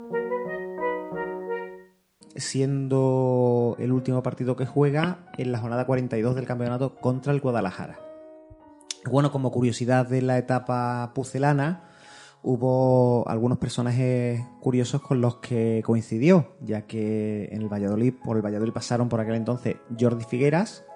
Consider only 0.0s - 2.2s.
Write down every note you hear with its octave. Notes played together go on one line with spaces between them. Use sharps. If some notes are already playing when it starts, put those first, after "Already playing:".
Already playing: A#3
F#3 A#4
B4
F#3 D#5
D#4 B4
F#3 A#4
A#4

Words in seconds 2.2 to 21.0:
siendo el último partido que juega en la jornada 42 del campeonato contra el Guadalajara. Bueno, como curiosidad de la etapa pucelana, hubo algunos personajes curiosos con los que coincidió, ya que en el Valladolid, por el Valladolid pasaron por aquel entonces Jordi Figueras,